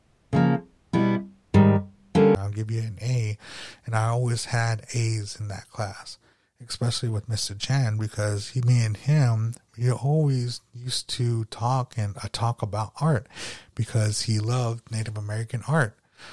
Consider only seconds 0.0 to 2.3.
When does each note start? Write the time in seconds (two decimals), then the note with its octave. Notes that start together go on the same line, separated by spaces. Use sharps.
0.33 C#3 F3 A#3
0.93 B2 G3 B3 E4
1.54 G#2 D#3 G3
2.15 D3 G3 A#3 C#4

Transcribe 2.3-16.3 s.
I'll give you an A. And I always had A's in that class, especially with Mr. Chan because he, me and him, we always used to talk and uh, talk about art because he loved Native American art.